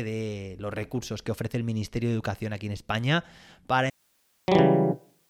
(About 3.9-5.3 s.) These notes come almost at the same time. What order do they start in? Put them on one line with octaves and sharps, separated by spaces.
F#3 G3 E3 C#3